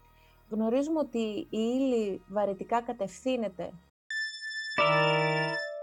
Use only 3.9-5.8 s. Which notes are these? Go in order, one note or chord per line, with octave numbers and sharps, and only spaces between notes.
A6
D#3 E4 A#4 D5 E5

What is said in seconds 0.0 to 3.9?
Γνωρίζουμε ότι η ύλη βαρυτικά κατευθύνεται